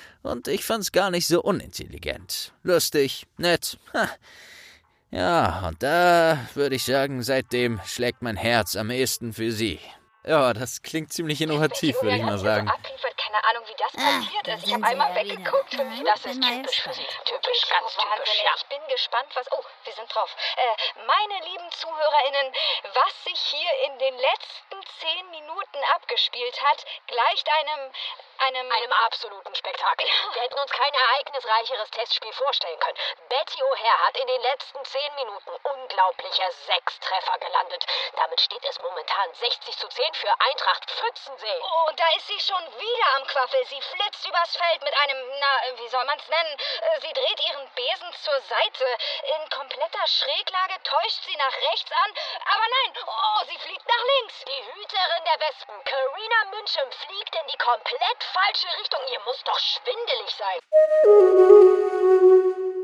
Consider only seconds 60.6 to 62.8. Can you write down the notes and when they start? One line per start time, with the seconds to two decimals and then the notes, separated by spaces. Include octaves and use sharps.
60.73 D#5
60.89 D#5
61.05 G#4
61.20 F#4
61.36 F#4
61.50 G#4
61.62 F#4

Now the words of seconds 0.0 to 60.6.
Und ich fand's gar nicht so unintelligent. Lustig, nett. Ha. Ja, und da würde ich sagen, seitdem schlägt mein Herz am ehesten für sie. Ja, das klingt ziemlich innovativ, würde ich mal sagen. Keine Ahnung, wie das passiert da ist. Ich habe einmal ja wieder. weggeguckt. Für mich, das ist typisch für sie. Typisch, ganz typisch, ja. Ich bin gespannt, was... Oh, wir sind drauf. Äh, meine lieben ZuhörerInnen, was sich hier in den letzten zehn Minuten abgespielt hat, gleicht einem... einem... Einem absoluten Spektakel. Wir hätten uns kein ereignisreicheres Testspiel vorstellen können. Betty O'Hare hat in den letzten zehn Minuten unglaubliche sechs Treffer gelandet. Damit steht es momentan 60 zu 10 für Eintracht Pfützensee. Oh, und da ist sie schon wieder Quaffel. Sie flitzt übers Feld mit einem, na, wie soll man's nennen? Äh, Sie dreht ihren Besen zur Seite. In kompletter Schräglage täuscht sie nach rechts an. Aber nein, oh, sie fliegt nach links. Die Hüterin der Wespen, Karina München, fliegt in die komplett falsche Richtung. Ihr muss doch schwindelig sein.